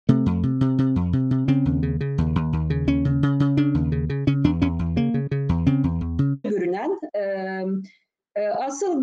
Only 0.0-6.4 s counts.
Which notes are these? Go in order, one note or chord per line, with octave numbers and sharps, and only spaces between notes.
C3 A3
F2
C3
C3
C3
F2
C3
C3
C#3 C4
D#2
C#3
C#3
D#2
D#2
D#2
C#3
D#2 C#4
C#3
C#3
C#3
C#3 D4
D#2
C#3
C#3
C#3 C#4
E2 D4
E2 C#4
E2
C#3 A#3
C#3
C#3
E2
C#3 C4
E2
E2
C#3